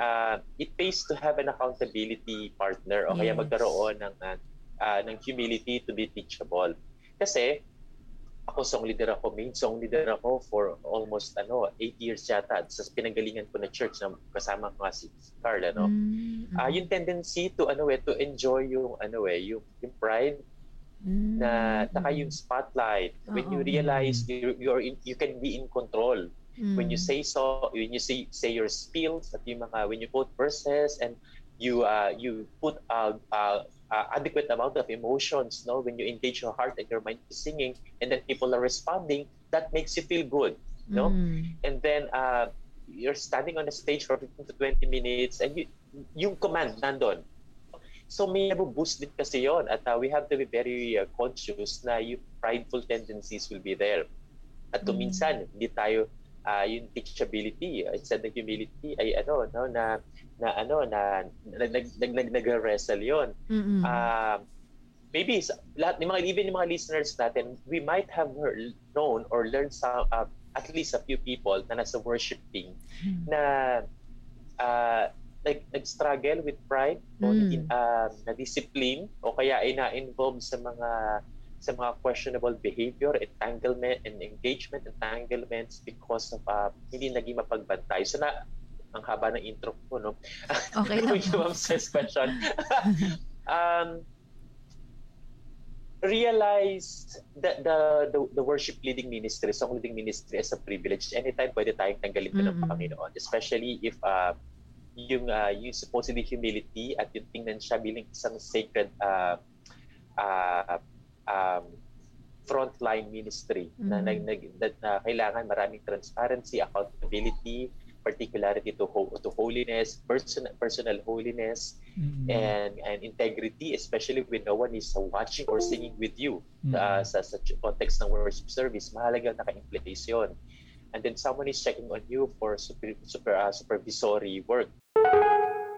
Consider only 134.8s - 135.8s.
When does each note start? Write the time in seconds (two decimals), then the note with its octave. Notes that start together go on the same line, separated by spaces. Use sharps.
134.96 A4
135.05 F#5
135.13 G#4
135.22 G#5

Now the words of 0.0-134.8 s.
Uh, it pays to have an accountability partner o yes. kaya magkaroon ng uh, uh, ng humility to be teachable. Kasi ako song leader ako, main song leader ako for almost ano, 8 years yata sa pinanggalingan ko na church na kasama ko si Carla, no. Mm-hmm. Uh, yung tendency to ano eh to enjoy yung ano eh yung, yung pride mm-hmm. na taka yung spotlight when you realize you you're in, you can be in control Mm. When you say so, when you say say your spills at yung mga when you quote verses and you uh, you put a, a, a adequate amount of emotions, no, when you engage your heart and your mind to singing, and then people are responding, that makes you feel good, no, mm. and then uh, you're standing on the stage for 15 to 20 minutes, and you yung command nandun. So may boost din kasi yon at uh, we have to be very uh, conscious na yung prideful tendencies will be there. At kung mm. minsan, hindi tayo uh, yung teachability instead ng humility ay ano no na na ano na nag nag nag, wrestle yon mm-hmm. uh, maybe lahat ng mga even yung mga listeners natin we might have heard, known or learned some uh, at least a few people na nasa worshiping mm-hmm. na uh, nag nag-struggle with pride mm. o in, uh, na discipline o kaya ay na-involve sa mga sa mga questionable behavior, entanglement, and engagement entanglements because of uh, hindi naging mapagbantay. So na, ang haba ng intro ko, no? Okay lang. Yung ma'am's question. um, realize that the, the the worship leading ministry, song leading ministry is a privilege. Anytime pwede tayong tanggalin ito ng. Panginoon. Especially if uh, yung, uh, yung supposedly humility at yung tingnan siya bilang isang sacred uh, uh, um, frontline ministry na, Mhm. nag, nag, that, na kailangan maraming transparency, accountability, particularity to ho- to holiness, personal personal holiness, Mm. and and integrity, especially when no one is watching or singing with you Mm. uh, sa, sa context ng worship service. Mahalaga naka-in-place yun. And then someone is checking on you for super, super uh, supervisory work.